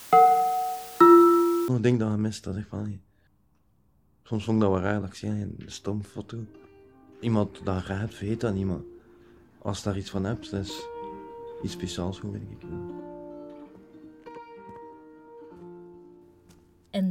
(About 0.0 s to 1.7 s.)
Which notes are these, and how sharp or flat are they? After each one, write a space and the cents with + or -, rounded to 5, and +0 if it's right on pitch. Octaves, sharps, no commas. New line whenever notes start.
A#4 -30 F#5 +0 D#6 +45
F4 -25 E6 +5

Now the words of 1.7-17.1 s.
nog dingen dat je mist. Dat ik van. Soms vond ik dat wel raar dat ik zie een stom foto. Iemand dat raar hebt, vergeet dat niet, maar als daar iets van hebt, dat is iets speciaals, gewoon, denk ik. En